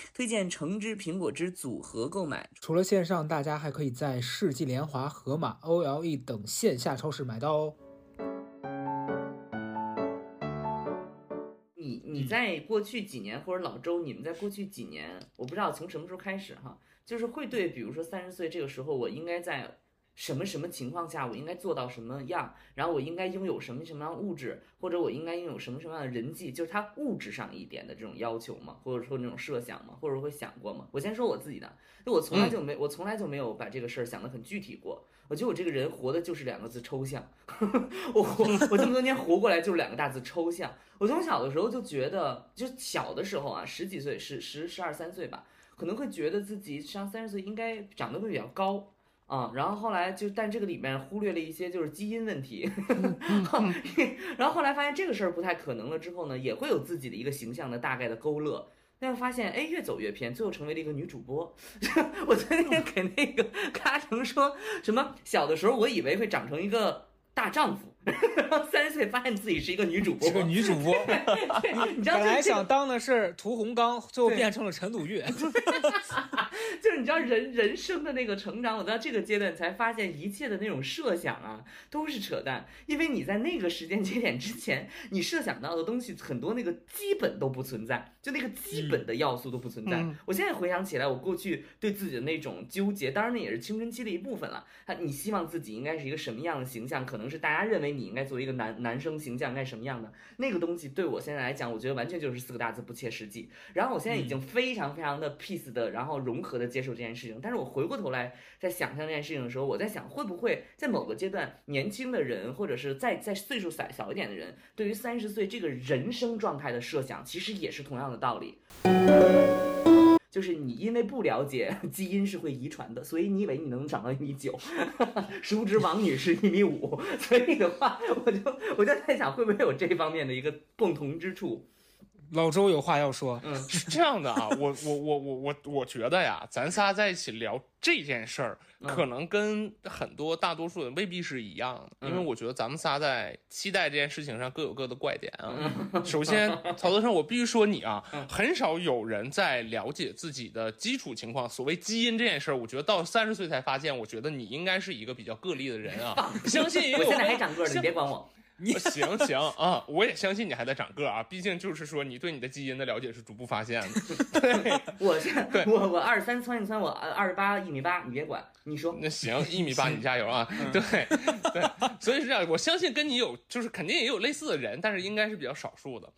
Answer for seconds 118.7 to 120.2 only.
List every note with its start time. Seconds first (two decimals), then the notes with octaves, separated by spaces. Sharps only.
118.85 F#3
119.08 D4
119.21 C#5
119.86 E4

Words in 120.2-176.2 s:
就是你因为不了解基因是会遗传的，所以你以为你能长到一米九，殊不知王女士一米五。所以的话，我就我就在想，会不会有这方面的一个共同之处？老周有话要说，嗯是这样的啊， 我我我我我我觉得呀，咱仨在一起聊这件事儿，可能跟很多大多数人未必是一样的，因为我觉得咱们仨在期待这件事情上各有各的怪点啊。首先，曹德胜，我必须说你啊， 很少有人在了解自己的基础情况，所谓基因这件事儿，我觉得到三十岁才发现，我觉得你应该是一个比较个例的人啊。相信也有我现在还长个儿呢，你别管我。行行啊，我也相信你还在长个儿啊，毕竟就是说你对你的基因的了解是逐步发现的。对，我是对我我二十三窜一窜，我二十八一米八，你别管，你说。那行，一米八，你加油啊！对对，所以是这样，我相信跟你有就是肯定也有类似的人，但是应该是比较少数的。